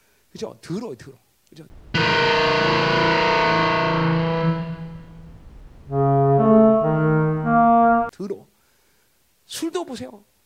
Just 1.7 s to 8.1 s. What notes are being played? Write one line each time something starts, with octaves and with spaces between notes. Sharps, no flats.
E3 A#4
C#3
A3
D#3
A#3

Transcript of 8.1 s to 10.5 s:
더러워 술도 보세요.